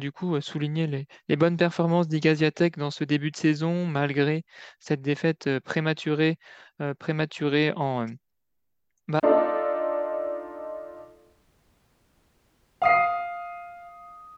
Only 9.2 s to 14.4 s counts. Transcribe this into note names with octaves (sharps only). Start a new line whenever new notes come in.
D4 D#4 F4 A4 D5
F5 D#6 C7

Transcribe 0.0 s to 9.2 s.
du coup souligné les, les bonnes performances d'Iga Swiatek dans ce début de saison, malgré cette défaite prématurée, prématurée en, bah,